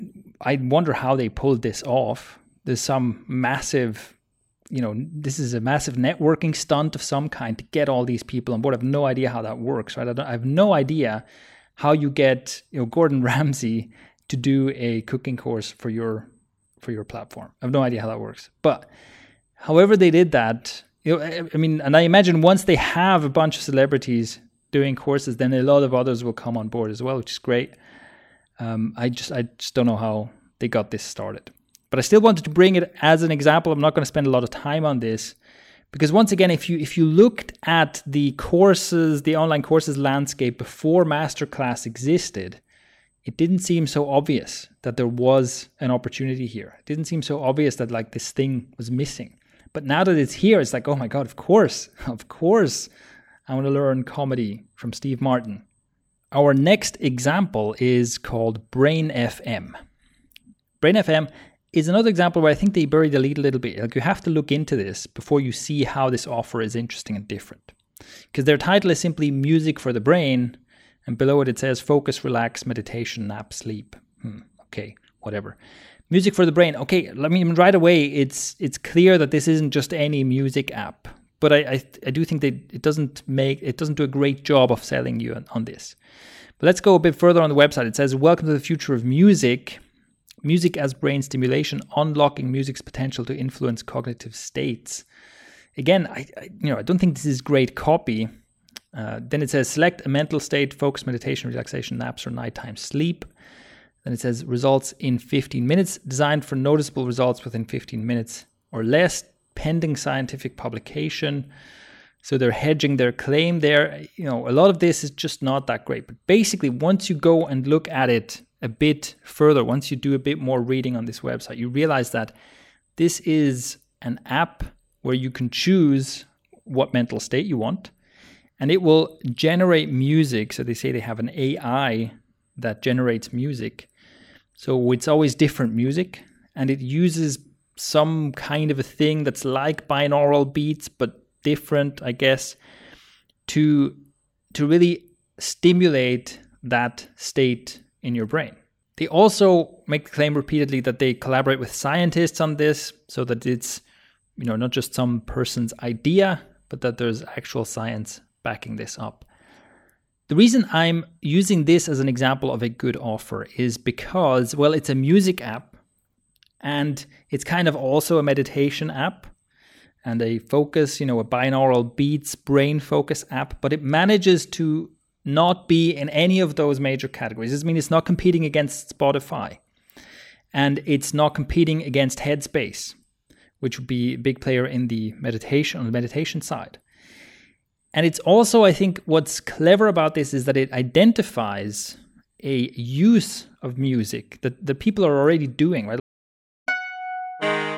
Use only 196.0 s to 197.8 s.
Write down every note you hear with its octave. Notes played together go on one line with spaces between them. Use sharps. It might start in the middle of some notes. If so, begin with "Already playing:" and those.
F#5
D#3 G#3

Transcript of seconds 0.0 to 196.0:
I wonder how they pulled this off. There's some massive, you know, this is a massive networking stunt of some kind to get all these people on board. I have no idea how that works, right? I, I have no idea how you get, you know, Gordon Ramsay to do a cooking course for your for your platform. I have no idea how that works. But however they did that, you know, I mean, and I imagine once they have a bunch of celebrities doing courses, then a lot of others will come on board as well, which is great. Um, I just I just don't know how they got this started. But I still wanted to bring it as an example. I'm not going to spend a lot of time on this because once again, if you if you looked at the courses, the online courses landscape before Masterclass existed, it didn't seem so obvious that there was an opportunity here. It didn't seem so obvious that like this thing was missing. But now that it's here, it's like, oh my God, of course, of course, I want to learn comedy from Steve Martin. Our next example is called Brain FM. Brain FM is another example where I think they bury the lead a little bit. Like you have to look into this before you see how this offer is interesting and different. Because their title is simply Music for the Brain, and below it, it says focus, relax, meditation, nap, sleep. Hmm, okay, whatever. Music for the brain. Okay, let me right away. It's it's clear that this isn't just any music app, but I I, I do think that it doesn't make it doesn't do a great job of selling you on, on this. But let's go a bit further on the website. It says, "Welcome to the future of music." Music as brain stimulation, unlocking music's potential to influence cognitive states. Again, I, I you know I don't think this is great copy uh, then it says select a mental state, focus, meditation, relaxation, naps, or nighttime sleep. Then it says results in 15 minutes, designed for noticeable results within 15 minutes or less, pending scientific publication. So they're hedging their claim there. You know, a lot of this is just not that great. But basically, once you go and look at it a bit further, once you do a bit more reading on this website, you realize that this is an app where you can choose what mental state you want and it will generate music. So they say they have an AI that generates music. So it's always different music, and it uses some kind of a thing that's like binaural beats but different, I guess, to to really stimulate that state in your brain. They also make the claim repeatedly that they collaborate with scientists on this so that it's you know not just some person's idea but that there's actual science backing this up. The reason I'm using this as an example of a good offer is because, well, it's a music app and it's kind of also a meditation app and a focus, you know, a binaural beats brain focus app, but it manages to not be in any of those major categories. This means it's not competing against Spotify and it's not competing against Headspace, which would be a big player in the meditation on the meditation side. And it's also, I think, what's clever about this is that it identifies a use of music that, that people are already doing, right?